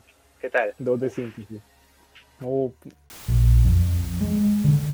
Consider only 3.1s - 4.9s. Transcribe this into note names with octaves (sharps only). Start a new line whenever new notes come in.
A#1
F2
G#3
D3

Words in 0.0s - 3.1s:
¿Qué tal? 2 de 5, sí. No,